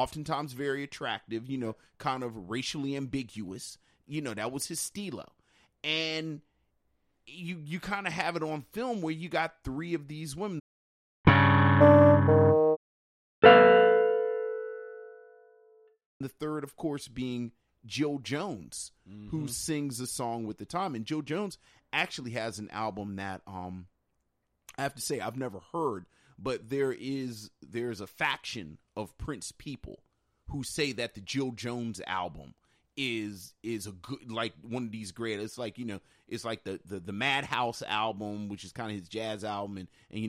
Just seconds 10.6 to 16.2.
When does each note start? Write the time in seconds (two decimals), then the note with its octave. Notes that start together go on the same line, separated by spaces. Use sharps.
11.27 G2 C#3
11.81 D4
12.28 D#3
13.44 A4 B4 F5